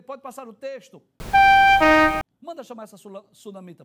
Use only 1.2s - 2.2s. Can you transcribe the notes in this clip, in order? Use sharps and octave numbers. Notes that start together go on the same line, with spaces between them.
G5
D#4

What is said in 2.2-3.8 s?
Manda chamar essa sunamita.